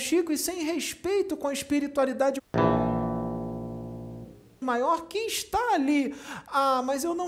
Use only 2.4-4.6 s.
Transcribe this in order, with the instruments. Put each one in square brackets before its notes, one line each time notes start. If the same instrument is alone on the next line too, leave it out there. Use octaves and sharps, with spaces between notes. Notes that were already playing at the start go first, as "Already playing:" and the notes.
[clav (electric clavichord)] A#1 E3